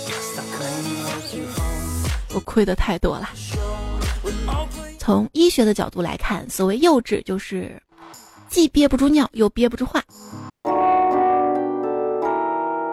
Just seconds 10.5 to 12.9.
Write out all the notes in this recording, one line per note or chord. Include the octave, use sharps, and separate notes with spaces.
A#2 D#3 F#4
B2 D4 G4
G5
A4
E3 A#4